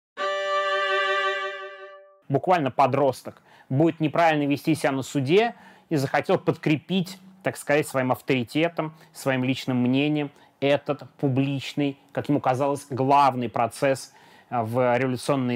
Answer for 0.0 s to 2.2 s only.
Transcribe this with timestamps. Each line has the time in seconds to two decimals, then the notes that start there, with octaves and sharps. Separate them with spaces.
0.17 G4 D5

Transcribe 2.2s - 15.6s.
буквально подросток, будет неправильно вести себя на суде и захотел подкрепить, так сказать, своим авторитетом, своим личным мнением этот публичный, как ему казалось, главный процесс э, в революционной